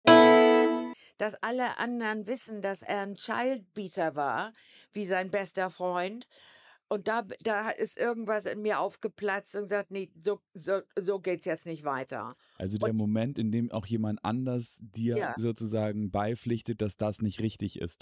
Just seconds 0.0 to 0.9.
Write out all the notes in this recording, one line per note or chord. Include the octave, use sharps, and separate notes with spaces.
B3 E4 A4 E5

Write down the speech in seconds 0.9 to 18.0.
dass alle anderen wissen, dass er ein Childbeater war, wie sein bester Freund. Und da, da ist irgendwas in mir aufgeplatzt und gesagt, nee, so, so, so geht's jetzt nicht weiter. Also der und, Moment, in dem auch jemand anders dir ja. sozusagen beipflichtet, dass das nicht richtig ist.